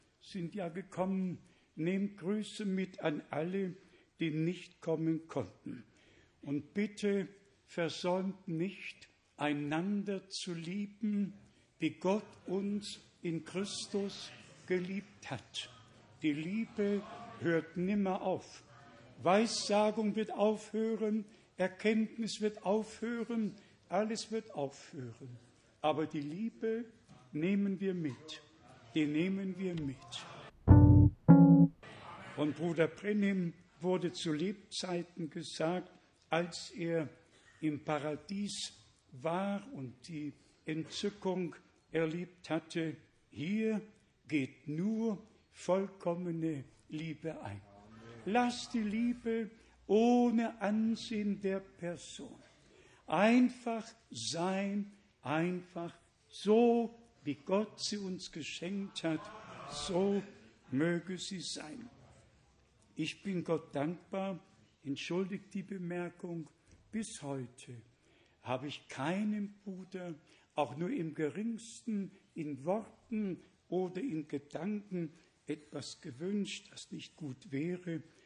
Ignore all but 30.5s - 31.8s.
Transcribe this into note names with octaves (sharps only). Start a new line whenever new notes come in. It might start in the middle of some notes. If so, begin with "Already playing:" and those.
A1 F#2 B2 D4
E3 F3 C#4